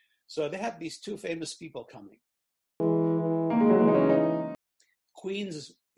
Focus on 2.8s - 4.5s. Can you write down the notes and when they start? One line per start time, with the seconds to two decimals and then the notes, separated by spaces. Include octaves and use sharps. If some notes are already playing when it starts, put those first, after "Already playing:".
Already playing: E3 G#3
3.21 E3
3.50 D#3 A#3
3.60 G#3
3.70 F#3
3.80 E3 G#3
3.88 D#4
3.94 C#4
4.09 D#4